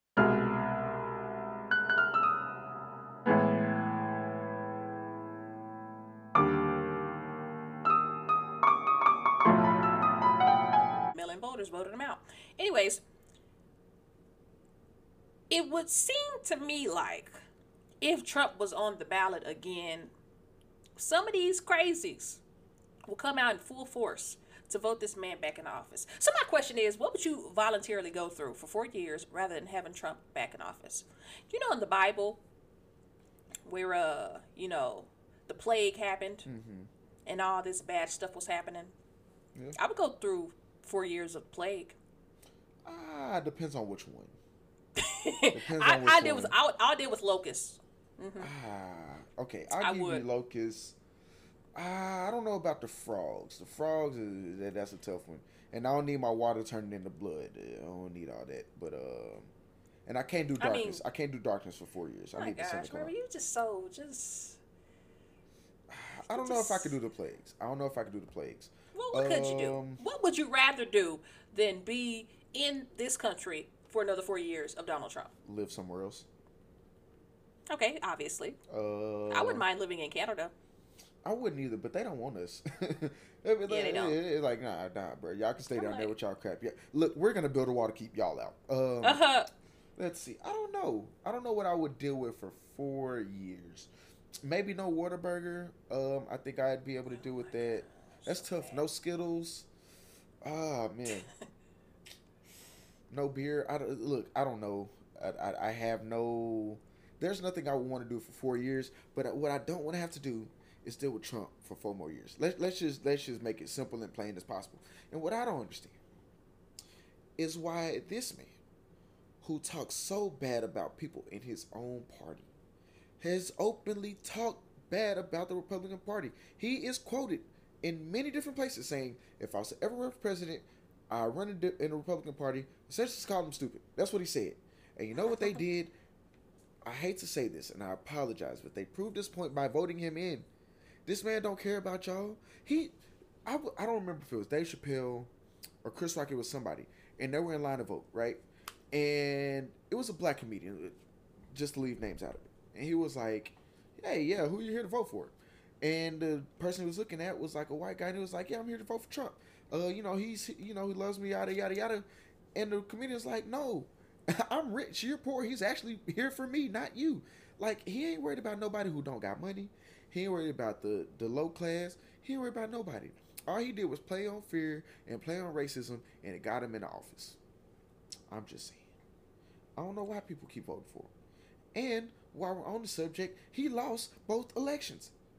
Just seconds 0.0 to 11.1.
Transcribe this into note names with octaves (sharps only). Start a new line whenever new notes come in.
C2 B2 G#3 F6
F#6
F#6
F6
E6
D#6
A2 E3 G#3 B3
D#2 D3 G3 D6
E6
D#6
D#6
C#6
D6
D#6
C#6
D6
C#6
C#6
B1 A2 F3 A3 C6
B5
E6
D#6
B5
F#5
G5
G#5